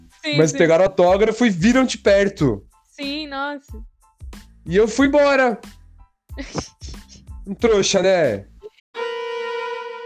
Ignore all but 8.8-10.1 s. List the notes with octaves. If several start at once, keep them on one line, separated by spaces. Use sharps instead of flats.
A#4 B4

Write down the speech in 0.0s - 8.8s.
Sim, mas sim. pegaram autógrafo e viram de perto. Sim, nossa. E eu fui embora. Um trouxa, né?